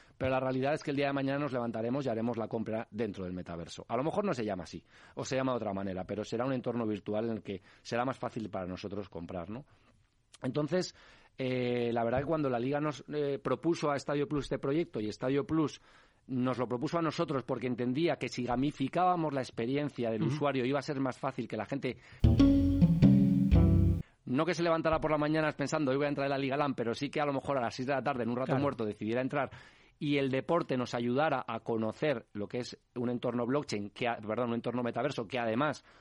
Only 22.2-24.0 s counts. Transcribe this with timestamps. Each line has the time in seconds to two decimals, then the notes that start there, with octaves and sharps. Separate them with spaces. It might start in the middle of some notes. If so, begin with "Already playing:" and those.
22.24 D#2 A2
22.38 F1 C#4
22.81 E3 F3
23.02 C3 F3 G3 C#4
23.51 C2 F#2 E3